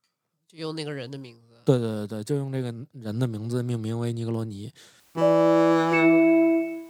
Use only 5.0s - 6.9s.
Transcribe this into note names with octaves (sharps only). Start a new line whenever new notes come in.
E3 E4 D5
E4 C#7 E7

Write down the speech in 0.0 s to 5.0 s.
就用那个人的名字。对对对对，就用这个人的名字命名为尼格罗尼，